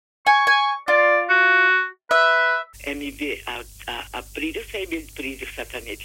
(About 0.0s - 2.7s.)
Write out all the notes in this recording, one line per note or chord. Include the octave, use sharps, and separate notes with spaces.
G#5 C#6
G#5
F4 D5
F#4
B4 E5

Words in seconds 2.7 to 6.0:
En ik ben a predig, zij ben predig satanet.